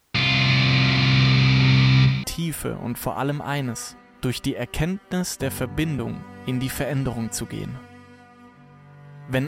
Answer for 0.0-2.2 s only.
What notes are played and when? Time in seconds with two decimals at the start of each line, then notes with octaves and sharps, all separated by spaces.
0.15 C2 F4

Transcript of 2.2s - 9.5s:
Tiefe und vor allem eines, durch die Erkenntnis der Verbindung in die Veränderung zu gehen. Wenn